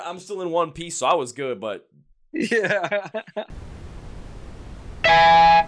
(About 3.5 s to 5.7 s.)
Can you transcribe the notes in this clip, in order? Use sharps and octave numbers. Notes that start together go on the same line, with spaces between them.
E5 G#5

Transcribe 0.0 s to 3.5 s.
I'm still in one piece, so I was good. But yeah,